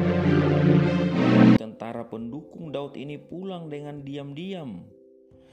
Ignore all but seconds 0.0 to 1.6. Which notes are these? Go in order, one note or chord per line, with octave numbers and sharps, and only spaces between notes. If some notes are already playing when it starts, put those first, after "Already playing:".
Already playing: F#2 D3 F3
G4
C5
B2 F#3 A3 C4 D#4